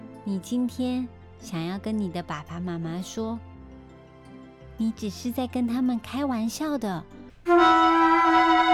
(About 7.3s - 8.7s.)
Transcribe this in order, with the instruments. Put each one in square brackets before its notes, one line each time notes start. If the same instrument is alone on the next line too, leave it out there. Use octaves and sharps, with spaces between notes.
[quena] F4
[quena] E4 [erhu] F#5
[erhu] G5
F#5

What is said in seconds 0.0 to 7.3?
你今天想要跟你的爸爸妈妈说，你只是在跟他们开玩笑的。